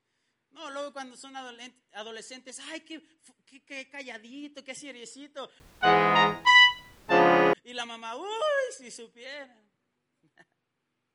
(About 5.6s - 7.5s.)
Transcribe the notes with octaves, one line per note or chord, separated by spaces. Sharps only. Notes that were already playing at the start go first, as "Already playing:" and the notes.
G#2 E3 G#3 B3 F#5
A#5
B5
C#3 F3 G#3 B3 D4 A5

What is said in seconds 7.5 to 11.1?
Y la mamá, uy, si supiera.